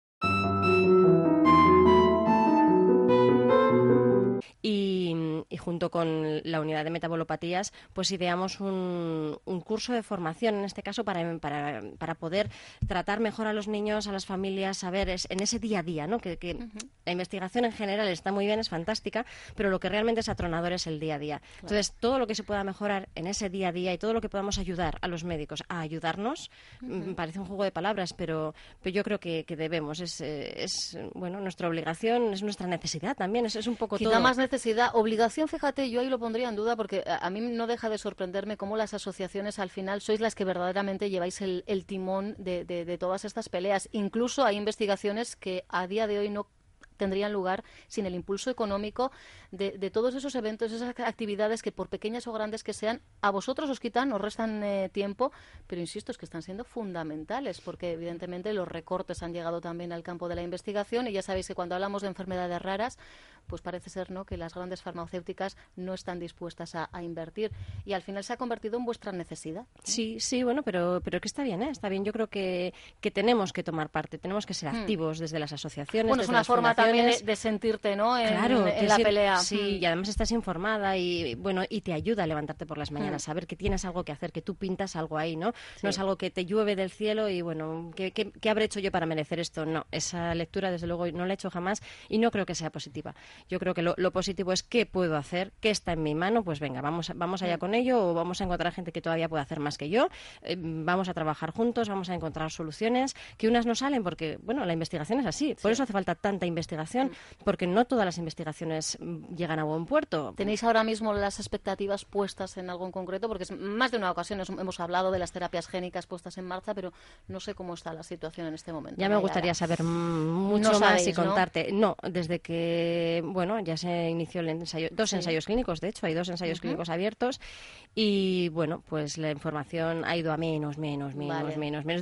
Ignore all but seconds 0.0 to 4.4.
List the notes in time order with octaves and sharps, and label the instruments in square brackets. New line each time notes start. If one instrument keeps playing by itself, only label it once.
[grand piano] G2 [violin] E6
[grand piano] G2
[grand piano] F#3 [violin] E6
[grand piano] F#3
E3
D#4
[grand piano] E2 [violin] C6
[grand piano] F#3
[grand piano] A3 [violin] B5
[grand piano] E4
[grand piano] A3 [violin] A5
[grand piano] D#4
F#3
B3
[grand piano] B2 [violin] B4
[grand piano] B3
[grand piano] A4 [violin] C5
[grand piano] B2
B3
G3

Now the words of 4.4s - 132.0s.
Y, junto con la unidad de metabolopatías, pues ideamos un, curso de formación, en este caso, para, para, poder tratar mejor a los niños, a las familias, saber es, en ese día a día, ¿no? Que, la investigación en general está muy bien, es fantástica, pero lo que realmente es atronador es el día a día. Entonces, todo lo que se pueda mejorar en ese día a día y todo lo que podamos ayudar a los médicos a ayudarnos, mm, parece un juego de palabras, pero pero, yo creo que, debemos. Es, eh, es, bueno, nuestra obligación, es nuestra necesidad también. Es, es un poco Quizá más necesidad. Obligación, fíjate, yo ahí lo pondría en duda porque a, mí no deja de sorprenderme cómo las asociaciones al final sois las que verdaderamente lleváis el, timón de, de todas estas peleas. Incluso hay investigaciones que a día de hoy no tendrían lugar sin el impulso económico de, todos esos eventos, esas actividades que por pequeñas o grandes que sean, a vosotros os quitan, os restan eh, tiempo, pero insisto, es que están siendo fundamentales, porque evidentemente los recortes han llegado también al campo de la investigación y ya sabéis que cuando hablamos de enfermedades raras, pues parece ser ¿no? que las grandes farmacéuticas no están dispuestas a, invertir y al final se ha convertido en vuestra necesidad. Sí, sí, bueno, pero, pero que está bien, ¿eh? está bien. Yo creo que, que tenemos que tomar parte, tenemos que ser hmm. activos desde las asociaciones. Bueno, es una forma también de, sentirte ¿no? en, en la pelea. Sí, hmm. y además estás informada y bueno y te ayuda a levantarte por las mañanas, hmm. saber que tienes algo que hacer, que tú pintas algo ahí, ¿no? No es algo que te llueve del cielo y bueno, ¿qué, qué, habré hecho yo para merecer esto? No, esa lectura desde luego no la he hecho jamás y no creo que sea positiva. Yo creo que lo, positivo es qué puedo hacer, qué está en mi mano, pues venga, vamos, vamos allá con ello o vamos a encontrar gente que todavía puede hacer más que yo, eh, vamos a trabajar juntos, vamos a encontrar soluciones, que unas no salen porque, bueno, la investigación es así, por eso hace falta tanta investigación, porque no todas las investigaciones mm, llegan a buen puerto. ¿Tenéis ahora mismo las expectativas puestas en algo en concreto? Porque más de una ocasión hemos hablado de las terapias génicas puestas en marcha, pero no sé cómo está la situación en este momento. Ya me gustaría saber mucho más y contarte. ¿no? desde que, bueno, ya se inició el ensayo, dos ensayos clínicos, de hecho, hay dos ensayos clínicos abiertos y, bueno, pues la información ha ido a menos, menos, menos, menos, menos.